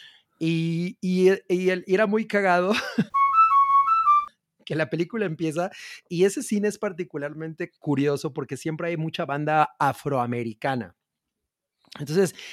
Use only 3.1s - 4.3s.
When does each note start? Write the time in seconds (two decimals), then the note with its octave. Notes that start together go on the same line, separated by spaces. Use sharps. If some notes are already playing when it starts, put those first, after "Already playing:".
3.14 C#6
3.32 E6
3.50 C#6
3.68 C#6
3.86 E6
4.05 D6